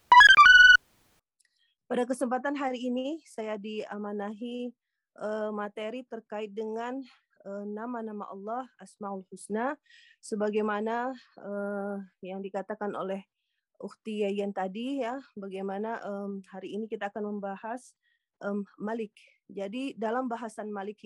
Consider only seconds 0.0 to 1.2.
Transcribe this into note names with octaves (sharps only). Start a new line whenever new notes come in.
B5
G#6
G6
D6
F#6